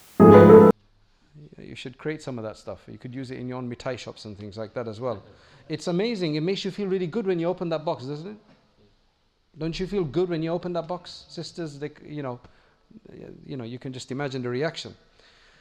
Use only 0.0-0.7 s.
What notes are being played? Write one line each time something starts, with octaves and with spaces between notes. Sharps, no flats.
G#2 F3 A3 G#4
B4
A4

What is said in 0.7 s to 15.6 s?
You should create some of that stuff. You could use it in your own mitai shops and things like that as well. It's amazing. It makes you feel really good when you open that box, doesn't it? Don't you feel good when you open that box, sisters? They, you know, you know, you can just imagine the reaction.